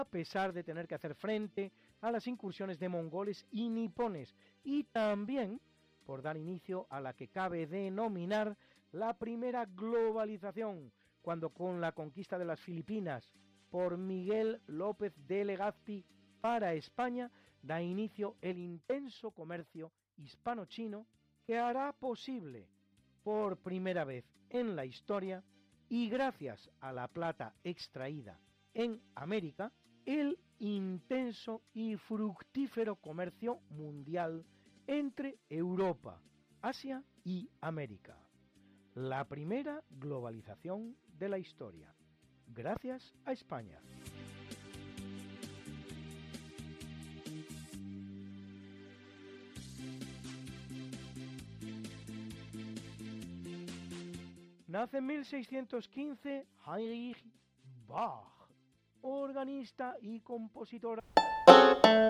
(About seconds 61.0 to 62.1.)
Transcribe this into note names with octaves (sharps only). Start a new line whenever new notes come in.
A5
C4 C#4 F#4 G#4 A4
A3